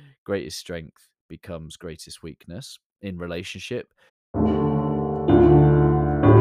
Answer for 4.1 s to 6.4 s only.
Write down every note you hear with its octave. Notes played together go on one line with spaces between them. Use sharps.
D#2 D3 A3
D2 D3 A3 D4 D#4 F4
A2 G3 D4 F4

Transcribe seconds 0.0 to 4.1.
greatest strength becomes greatest weakness in relationship.